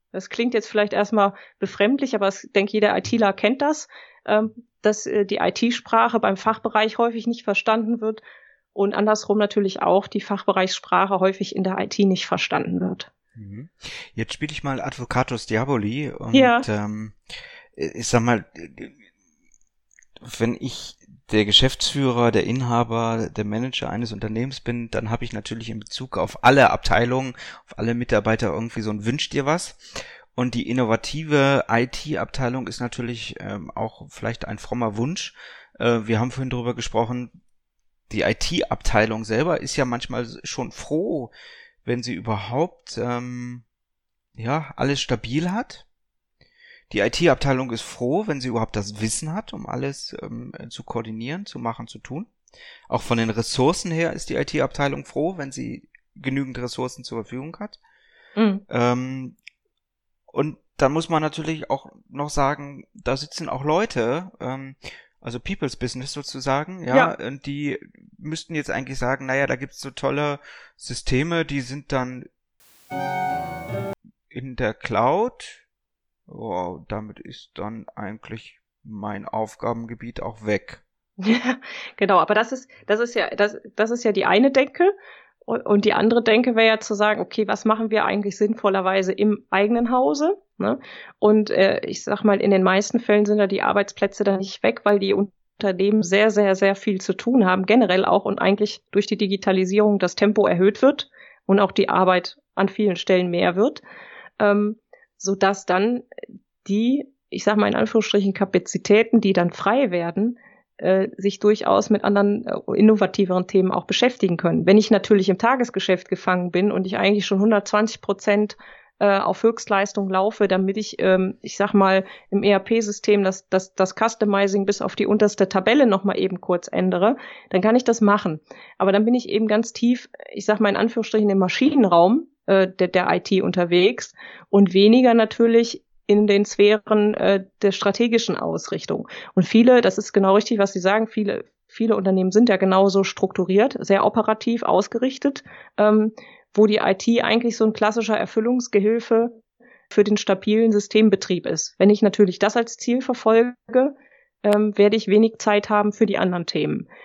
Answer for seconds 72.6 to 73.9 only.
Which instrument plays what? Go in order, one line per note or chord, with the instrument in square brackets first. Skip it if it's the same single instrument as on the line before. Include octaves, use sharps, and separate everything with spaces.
[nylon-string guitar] C#3 F#3 [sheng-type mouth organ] F#5
[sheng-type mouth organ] G5
F#5
[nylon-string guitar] E2
B2 G3